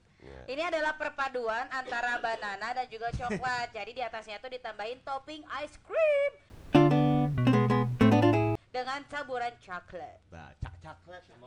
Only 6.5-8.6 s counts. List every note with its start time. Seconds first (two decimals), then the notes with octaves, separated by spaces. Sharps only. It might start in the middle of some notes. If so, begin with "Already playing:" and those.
6.75 D3 D4 F4
6.91 B3 D4
7.34 C3
7.38 B2
7.47 C4
7.53 G#3 B3
7.70 G#3 B3
8.01 A2 A3 C4
8.12 B3 D4
8.22 D4 F4
8.33 E4 G#4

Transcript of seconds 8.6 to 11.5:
dengan taburan coklat. Nah, cak caklet.